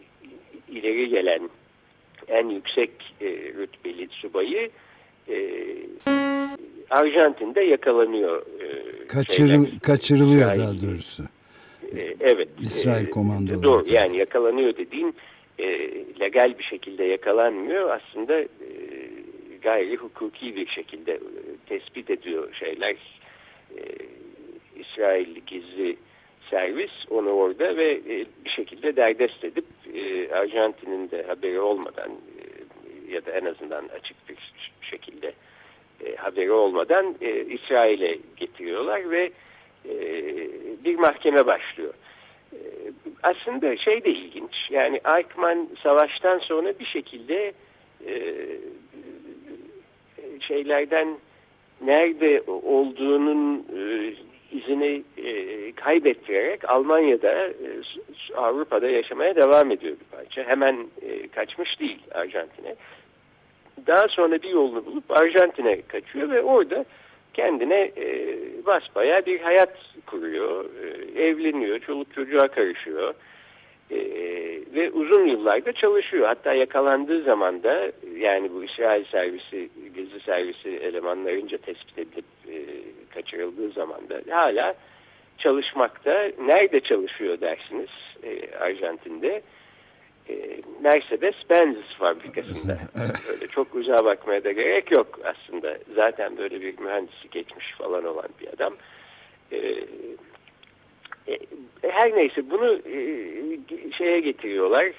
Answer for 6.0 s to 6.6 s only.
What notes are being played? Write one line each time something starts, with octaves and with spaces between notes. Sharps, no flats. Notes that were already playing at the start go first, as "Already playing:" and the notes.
C#4